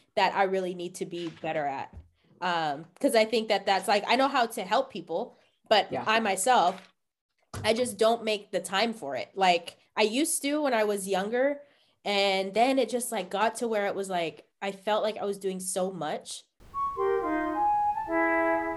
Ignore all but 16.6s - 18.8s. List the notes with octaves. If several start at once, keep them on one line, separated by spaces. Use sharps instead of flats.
C#6
G4 A#4 C6
D#4 F4 C6
G#5
A5
E4 G#4 E5